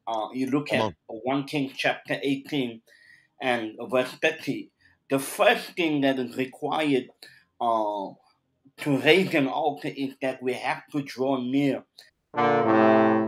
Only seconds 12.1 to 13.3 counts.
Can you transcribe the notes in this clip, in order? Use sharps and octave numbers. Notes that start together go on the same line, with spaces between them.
A#2 D3
A2 C3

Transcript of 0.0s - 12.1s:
Uh, you look Come at on. 1 Kings chapter 18 and verse 30. The first thing that is required uh, to raise an altar is that we have to draw near.